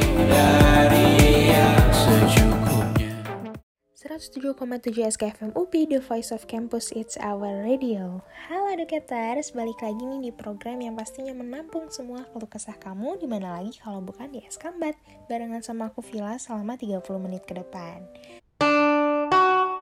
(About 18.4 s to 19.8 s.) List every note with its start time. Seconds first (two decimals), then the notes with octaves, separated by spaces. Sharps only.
18.61 D4
19.32 F#4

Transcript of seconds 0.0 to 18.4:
dari yang secukupnya 107,7 SKFM UPI, The Voice of Campus, It's Our Radio. Halo educators, balik lagi nih di program yang pastinya menampung semua keluh kesah kamu, di mana lagi kalau bukan di Eskambat, barengan sama aku Vila selama 30 menit ke depan.